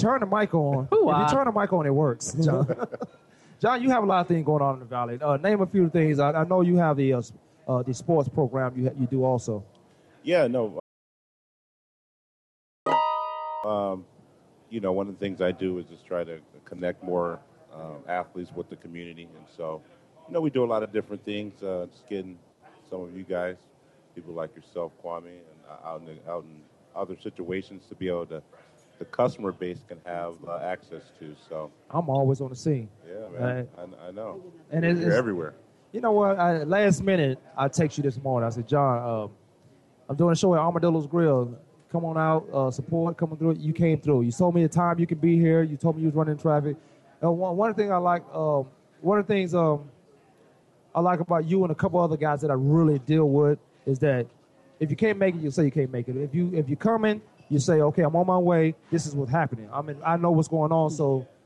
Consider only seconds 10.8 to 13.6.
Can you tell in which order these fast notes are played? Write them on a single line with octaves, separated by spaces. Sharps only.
D#5 B5 A#5